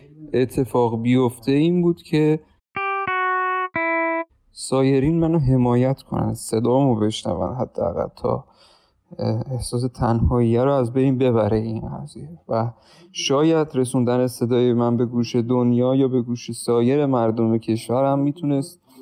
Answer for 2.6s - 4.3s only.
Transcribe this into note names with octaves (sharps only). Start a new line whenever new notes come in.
G4
F#4
E4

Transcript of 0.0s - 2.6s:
اتفاق بیفته این بود که